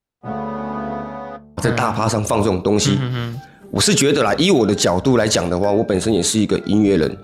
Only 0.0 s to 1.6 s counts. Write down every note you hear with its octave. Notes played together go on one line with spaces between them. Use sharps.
D2 C#3 A3 B3